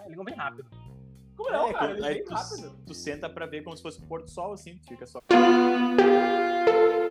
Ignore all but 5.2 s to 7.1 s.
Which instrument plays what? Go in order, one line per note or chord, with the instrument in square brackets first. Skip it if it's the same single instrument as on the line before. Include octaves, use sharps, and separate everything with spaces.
[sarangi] B3 [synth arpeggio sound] F4
[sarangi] F4 [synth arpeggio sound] G4
[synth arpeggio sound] A4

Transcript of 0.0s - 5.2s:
Ele não vem rápido. Como não, É, cara? Ele vem tu, rápido. tu senta pra ver como se fosse um pôr do sol, assim, tu fica só